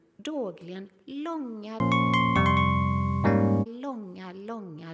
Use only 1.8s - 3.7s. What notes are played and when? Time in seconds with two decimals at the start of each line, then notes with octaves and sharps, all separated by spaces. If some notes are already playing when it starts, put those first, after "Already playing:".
Already playing: A#2 F3 A#3 C#4 C6
1.92 C#6
2.14 C6
2.36 F2 C3 G3 C#6
2.46 C6
2.57 C#6
3.24 G#2 G3 A#3 C#4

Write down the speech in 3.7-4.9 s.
långa, långa,